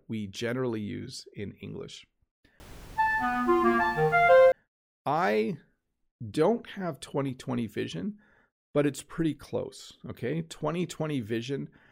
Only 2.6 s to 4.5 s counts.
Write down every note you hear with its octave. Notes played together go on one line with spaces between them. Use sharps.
A5
B3
F4
A#3
A5
D#3
F5
C5